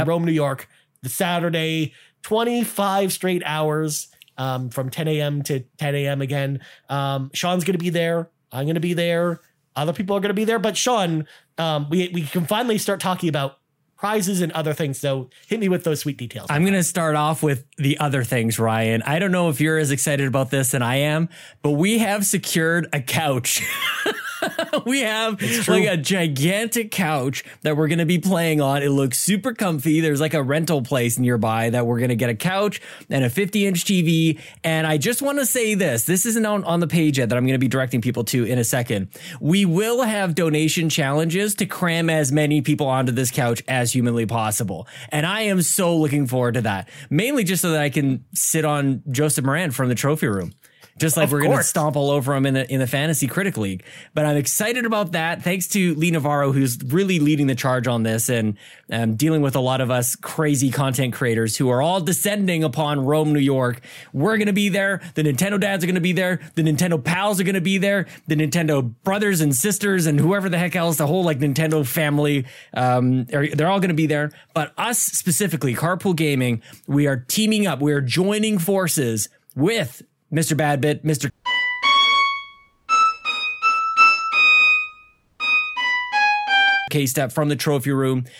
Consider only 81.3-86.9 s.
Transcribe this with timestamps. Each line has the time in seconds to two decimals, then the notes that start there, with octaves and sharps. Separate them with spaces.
81.46 B5
81.83 C#6
82.89 E6
83.25 D#6
83.62 E6
83.97 E6
84.33 D#6
85.40 D#6
85.77 B5
86.13 G#5
86.48 G5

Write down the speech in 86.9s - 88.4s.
K Step from the trophy room